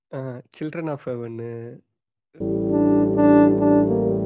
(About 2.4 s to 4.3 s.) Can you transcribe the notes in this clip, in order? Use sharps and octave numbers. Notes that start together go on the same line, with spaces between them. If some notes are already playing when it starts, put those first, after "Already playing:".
Already playing: A1 A2 G3
D4
D4
D4
A#3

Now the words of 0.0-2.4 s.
children of heaven